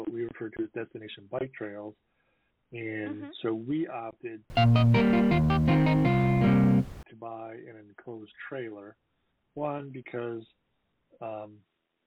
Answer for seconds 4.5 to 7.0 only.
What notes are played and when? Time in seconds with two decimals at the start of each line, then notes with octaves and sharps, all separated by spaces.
4.57 A#2 F5
4.76 D#5
4.94 G3 A#4
4.97 A#3
5.13 F4
5.31 D#2 F4
5.50 G4
5.68 D#3 C4 F4
5.86 D#4
6.04 C2 F4
6.41 C3 G3 A#3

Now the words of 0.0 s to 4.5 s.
what we refer to as destination bike trails. And mm-hmm. so we opted